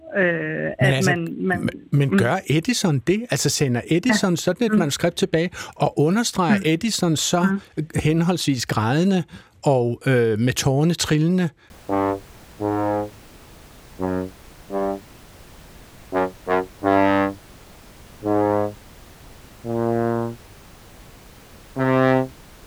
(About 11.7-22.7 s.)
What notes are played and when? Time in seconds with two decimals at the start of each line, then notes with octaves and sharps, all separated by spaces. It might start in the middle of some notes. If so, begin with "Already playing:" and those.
11.90 G2
12.60 G#2
14.00 F#2
14.71 G2
16.13 F#2
16.48 F#2
16.84 G2
18.24 G#2
19.66 A#2
21.77 C3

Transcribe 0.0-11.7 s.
øh, at altså, man, man... Men gør Edison det? Altså sender Edison ja. sådan et manuskript tilbage, og understreger mm. Edison så mm. henholdsvis grædende og øh, med tårne trillende